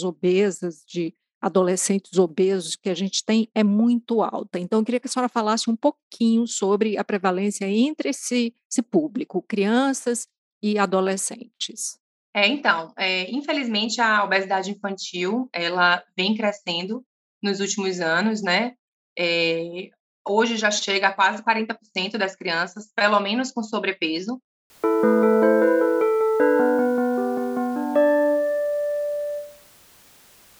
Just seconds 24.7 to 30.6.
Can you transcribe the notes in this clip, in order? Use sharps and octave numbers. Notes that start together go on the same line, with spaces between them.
E4 A4
A3 B4
A3 A4
E4 C5
E4 B4
A4
A4
A4
D4 B4
B3
B3
B3
G4
B3
B3
D4
D4 D5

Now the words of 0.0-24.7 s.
obesas, de adolescentes obesos que a gente tem é muito alta. Então, eu queria que a senhora falasse um pouquinho sobre a prevalência entre esse, esse público, crianças e adolescentes. É, então, é, infelizmente a obesidade infantil ela vem crescendo nos últimos anos, né? É, hoje já chega a quase 40% das crianças, pelo menos com sobrepeso.